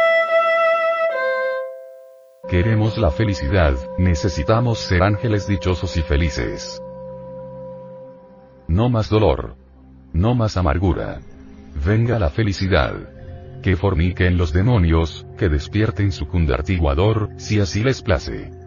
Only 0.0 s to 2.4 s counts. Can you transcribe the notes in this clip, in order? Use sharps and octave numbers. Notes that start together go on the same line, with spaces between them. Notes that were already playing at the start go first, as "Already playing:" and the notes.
Already playing: E5
E5
C5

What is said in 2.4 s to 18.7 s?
queremos la felicidad, necesitamos ser ángeles dichosos y felices. No más dolor. No más amargura. Venga la felicidad. Que forniquen los demonios, que despierten su cundartiguador, si así les place.